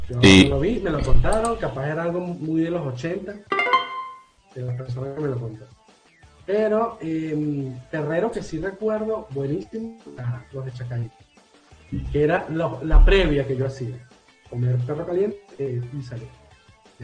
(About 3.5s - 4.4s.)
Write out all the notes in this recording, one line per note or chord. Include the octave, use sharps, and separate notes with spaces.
G4
F5
B4
C6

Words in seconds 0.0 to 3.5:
Yo y... lo vi, me lo contaron, capaz era algo muy de los 80,